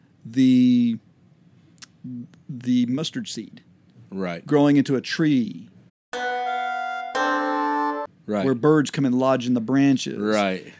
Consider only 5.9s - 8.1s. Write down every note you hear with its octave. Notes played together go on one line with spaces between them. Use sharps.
B3
F5
C4 D4 A4